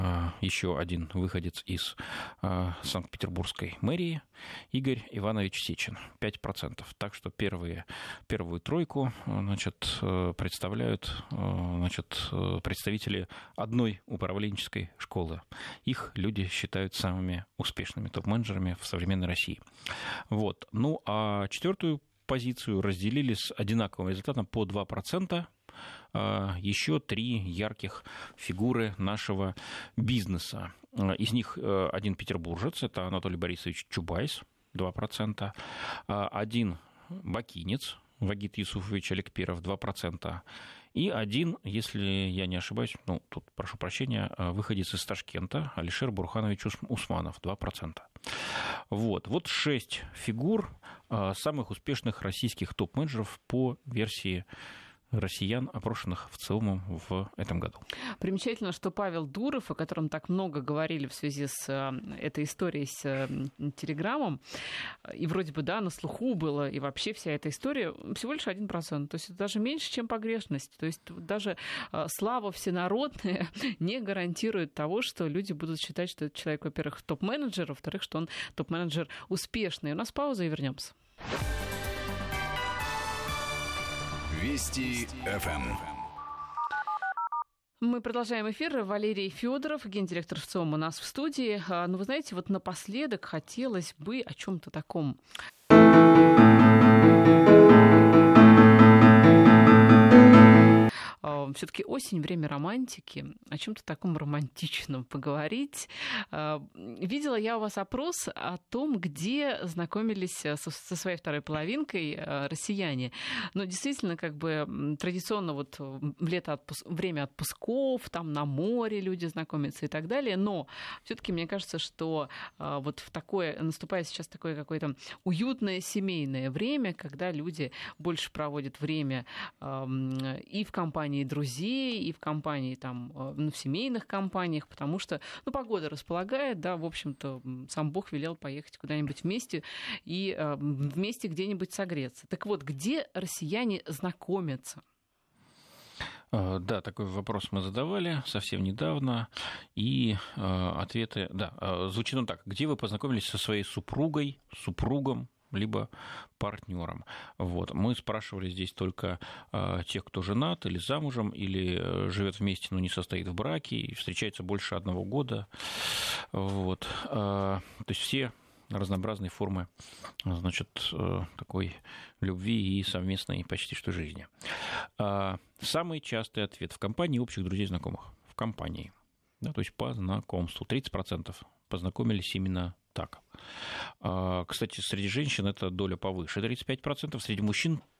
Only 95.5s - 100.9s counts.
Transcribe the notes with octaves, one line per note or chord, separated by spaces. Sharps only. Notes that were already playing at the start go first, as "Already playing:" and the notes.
E3 A3
E3
E3
A2
A2
A2
E3
E3
E3 G#3
A2
E3
E3
A2 A3
A2
A2
A2
E3
A2
A2
A2
A2 B3
A2
E3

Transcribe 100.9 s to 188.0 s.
А, Все-таки осень, время романтики, о чем-то таком романтичном поговорить. А, видела я у вас опрос о том, где знакомились со своей второй половинкой россияне. Но действительно, как бы традиционно вот в лето отпуск... время отпусков, там на море люди знакомятся и так далее. Но все-таки мне кажется, что вот такое, наступает сейчас такое какое-то уютное семейное время, когда люди больше проводят время и в компании друзей, и в компании там, э, ну, в семейных компаниях, потому что, ну, погода располагает, да, в общем-то, сам Бог велел поехать куда-нибудь вместе и вместе где-нибудь согреться. Так вот, где россияне знакомятся? Э, да, такой вопрос мы задавали совсем недавно, и э, ответы, да, э, звучит он так. Где вы познакомились со своей супругой, супругом, либо партнером. Вот. Мы спрашивали здесь только э, тех, кто женат или замужем, или живет вместе, но не состоит в браке, и встречается больше одного года. Вот. Э, то есть все разнообразные формы значит, э, такой любви и совместной почти что жизни. А, самый частый ответ в компании общих друзей знакомых. В компании. Да, то есть по знакомству. 30% познакомились именно так. А, кстати, среди женщин эта доля повыше, 35%, среди мужчин